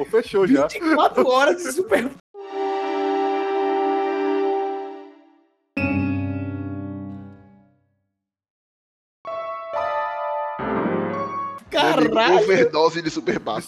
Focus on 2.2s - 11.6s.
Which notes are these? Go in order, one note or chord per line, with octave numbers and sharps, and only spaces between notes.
D4 E4 G4 A#5
G2 C3 C#4 D#7 E7
E5 C#6
D5 E5 F5 A5 B5 D#6
C2 C3 G3 A3 C#4
G#2 F3 G3 A#3
C#5 C#6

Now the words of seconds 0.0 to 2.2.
Fechou já. 24 horas de super.